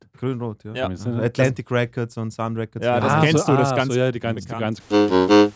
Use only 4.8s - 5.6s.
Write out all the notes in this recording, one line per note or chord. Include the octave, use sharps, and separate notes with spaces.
G#2
F#2
G#2